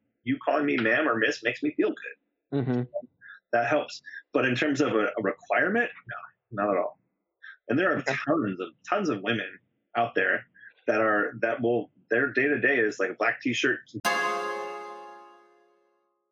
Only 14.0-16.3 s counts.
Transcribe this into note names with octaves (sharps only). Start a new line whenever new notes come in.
F4 G#4 C5 C#5